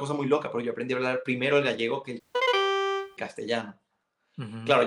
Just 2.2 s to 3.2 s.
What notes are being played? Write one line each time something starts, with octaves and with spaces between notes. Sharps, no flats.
B4
C5
B4
G4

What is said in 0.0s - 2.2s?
cosa muy loca, pero yo aprendí a hablar primero el gallego que el